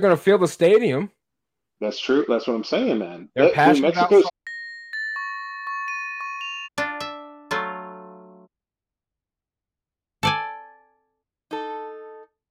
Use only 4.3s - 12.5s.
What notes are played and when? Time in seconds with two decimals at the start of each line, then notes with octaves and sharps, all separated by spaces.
4.47 A#6
4.93 A6
5.16 C#6
5.67 C#6
5.88 D#7
6.21 C#6
6.41 F7
6.78 D4 F4
7.00 E5
7.51 F#3 A3 F4
10.23 A4 D5 G#5
11.51 D#4 A4